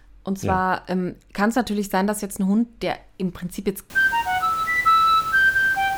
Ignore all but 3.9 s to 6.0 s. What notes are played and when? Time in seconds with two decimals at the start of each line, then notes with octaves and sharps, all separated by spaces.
3.95 G6
4.12 A#5
4.26 F#5
4.42 E6
4.67 B6
4.85 E6
5.33 G6
5.55 G6
5.76 G5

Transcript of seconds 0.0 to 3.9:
Und zwar ähm, kann es natürlich sein, dass jetzt ein Hund, der im Prinzip jetzt